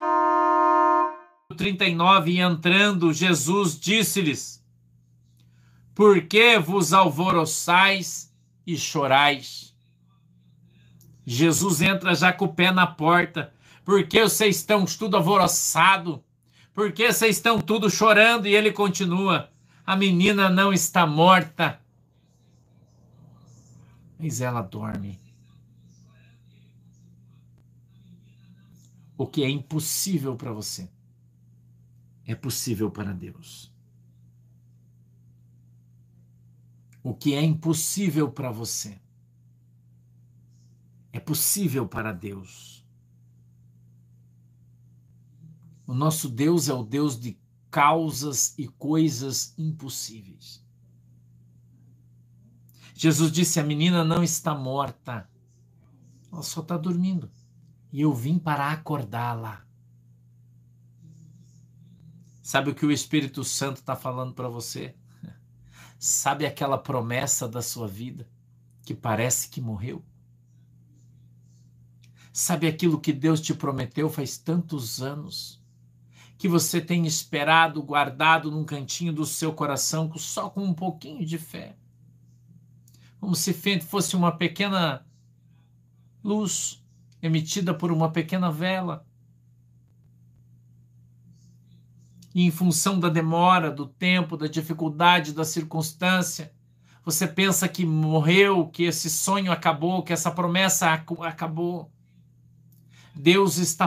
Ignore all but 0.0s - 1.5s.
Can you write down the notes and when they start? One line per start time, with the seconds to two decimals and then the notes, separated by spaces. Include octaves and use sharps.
0.01 D#4 F4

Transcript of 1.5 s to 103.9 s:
39, e entrando, Jesus disse-lhes: Por que vos alvoroçais e chorais? Jesus entra já com o pé na porta. Por que vocês estão tudo alvoroçado? Por que vocês estão tudo chorando? E ele continua: A menina não está morta, mas ela dorme. O que é impossível para você é possível para Deus. O que é impossível para você é possível para Deus. O nosso Deus é o Deus de causas e coisas impossíveis. Jesus disse: a menina não está morta, ela só está dormindo e eu vim para acordá-la. Sabe o que o Espírito Santo está falando para você? Sabe aquela promessa da sua vida que parece que morreu? Sabe aquilo que Deus te prometeu faz tantos anos? Que você tem esperado, guardado num cantinho do seu coração, só com um pouquinho de fé. Como se fosse uma pequena luz emitida por uma pequena vela. E em função da demora, do tempo, da dificuldade, da circunstância, você pensa que morreu, que esse sonho acabou, que essa promessa acabou. Deus está